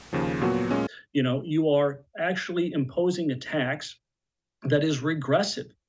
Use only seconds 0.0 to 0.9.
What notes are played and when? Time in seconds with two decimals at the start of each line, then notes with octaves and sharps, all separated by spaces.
0.13 D#2 C#3 F3
0.41 A#2 F#3 B3 F#4
0.71 A#2 G#3 C#4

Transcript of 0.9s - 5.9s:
You know, you are actually imposing a tax that is regressive